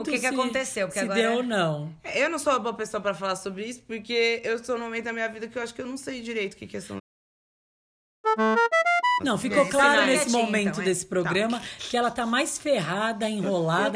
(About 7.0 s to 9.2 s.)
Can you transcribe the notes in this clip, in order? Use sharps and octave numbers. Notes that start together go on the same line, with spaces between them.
A4
A3
A#4
E5
F5
B5